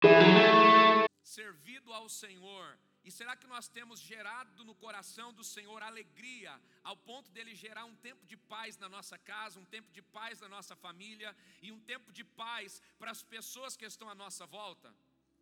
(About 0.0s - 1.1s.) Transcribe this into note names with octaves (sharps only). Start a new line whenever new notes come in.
E3 E4 G#4
F#3
A3